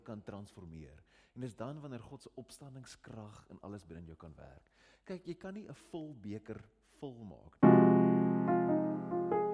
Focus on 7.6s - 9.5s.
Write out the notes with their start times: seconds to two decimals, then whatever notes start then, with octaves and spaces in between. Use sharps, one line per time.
7.63 C3 F3 G#3 F#4
8.48 F4
8.68 D#4
9.11 F4
9.31 G#4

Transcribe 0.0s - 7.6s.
kan transformeer. En dis dan wanneer God se opstandingskrag in alles binne jou kan werk. Kyk, jy kan nie 'n vol beker vol maak